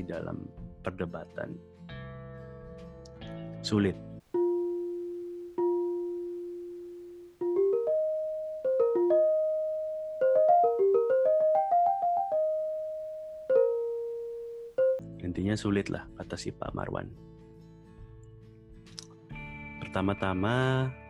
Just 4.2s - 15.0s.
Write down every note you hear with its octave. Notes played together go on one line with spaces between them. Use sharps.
F4
F4
F4
G4
A#4
D#5
C5
A#4
F4
D#5
C5
D#5
F5
A#4
G4
A#4
C5
D#5
D#5
G5
F5
G5
F5
G5
D#5
C5
A#4
C5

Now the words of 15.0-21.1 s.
intinya sulit lah kata si Pak Marwan. Pertama-tama,